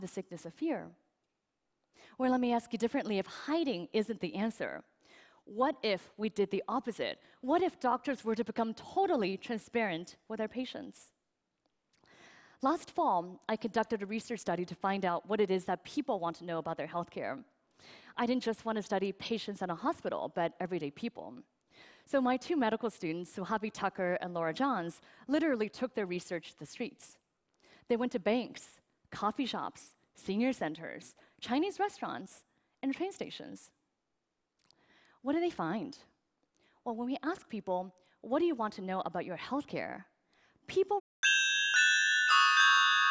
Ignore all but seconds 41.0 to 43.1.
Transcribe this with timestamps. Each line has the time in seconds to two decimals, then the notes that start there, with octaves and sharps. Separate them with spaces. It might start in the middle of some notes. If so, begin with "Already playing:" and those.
41.23 G6 G#6 E7 F7 G7
41.74 F#6 A6 E7
42.28 C#6 D#6 E6 E7
42.57 G6 G#6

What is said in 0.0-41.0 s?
the sickness of fear? Or let me ask you differently if hiding isn't the answer, what if we did the opposite? What if doctors were to become totally transparent with their patients? Last fall, I conducted a research study to find out what it is that people want to know about their healthcare. I didn't just want to study patients in a hospital, but everyday people. So my two medical students, Suhavi Tucker and Laura Johns, literally took their research to the streets. They went to banks, coffee shops, senior centers, Chinese restaurants, and train stations. What do they find? Well, when we ask people, what do you want to know about your healthcare? People